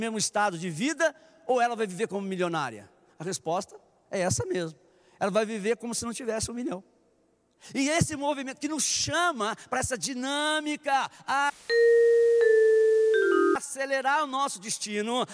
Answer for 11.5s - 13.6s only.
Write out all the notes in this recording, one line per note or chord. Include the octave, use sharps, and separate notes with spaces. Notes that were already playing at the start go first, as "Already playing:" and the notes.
A#4
A4
G4
F4
D#4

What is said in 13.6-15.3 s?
acelerar o nosso destino,